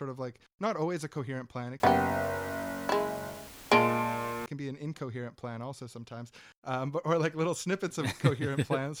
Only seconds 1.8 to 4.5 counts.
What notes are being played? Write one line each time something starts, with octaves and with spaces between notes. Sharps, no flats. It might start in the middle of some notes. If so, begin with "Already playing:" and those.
F#1 B3 G4
G#3 E4
A#2 G#3 F4 A5 D7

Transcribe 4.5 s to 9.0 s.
can be an incoherent plan also sometimes um, but or like little snippets of coherent plans